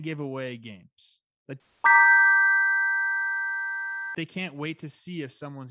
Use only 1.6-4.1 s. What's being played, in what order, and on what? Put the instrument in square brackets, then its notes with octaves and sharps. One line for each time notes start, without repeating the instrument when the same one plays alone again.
[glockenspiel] A#5 D6 G6 B6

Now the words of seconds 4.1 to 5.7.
they can't wait to see if someone's